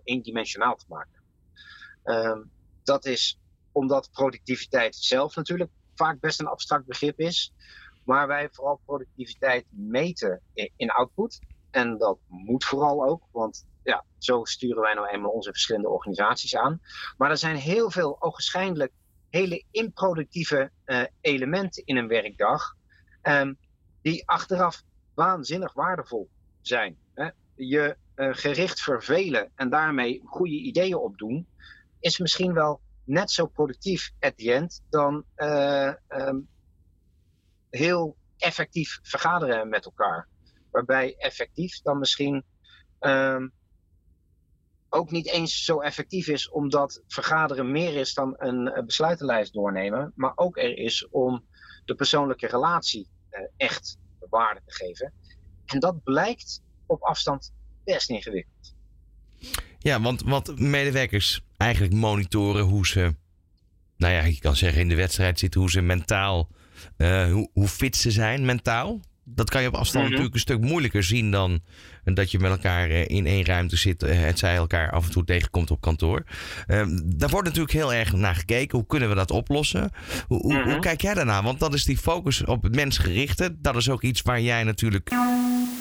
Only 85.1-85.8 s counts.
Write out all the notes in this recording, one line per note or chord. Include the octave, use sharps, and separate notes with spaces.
B3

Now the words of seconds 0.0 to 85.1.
eendimensionaal te maken. Um, dat is omdat productiviteit zelf natuurlijk vaak best een abstract begrip is, maar wij vooral productiviteit meten in output. En dat moet vooral ook, want ja, zo sturen wij nou eenmaal onze verschillende organisaties aan. Maar er zijn heel veel ogenschijnlijk hele improductieve uh, elementen in een werkdag. Um, die achteraf waanzinnig waardevol zijn. Hè? Je uh, gericht vervelen en daarmee goede ideeën opdoen, is misschien wel net zo productief at the end dan uh, um, heel effectief vergaderen met elkaar. Waarbij effectief dan misschien um, ook niet eens zo effectief is, omdat vergaderen meer is dan een besluitenlijst doornemen, maar ook er is om de persoonlijke relatie uh, echt waarde te geven. En dat blijkt op afstand best ingewikkeld. Ja, want wat medewerkers eigenlijk monitoren hoe ze, nou ja, je kan zeggen in de wedstrijd zitten, hoe ze mentaal, uh, hoe, hoe fit ze zijn mentaal dat kan je op afstand mhm. natuurlijk een stuk moeilijker zien dan dat je met elkaar eh, in één ruimte zit en eh, zij elkaar af en toe tegenkomt op kantoor. Ehm, daar wordt natuurlijk heel erg naar gekeken. Hoe kunnen we dat oplossen? Hoe, hoe, hoe, mhm. kijk jij daarna? Want dat is die focus op het mensgerichte. Dat is ook iets waar jij natuurlijk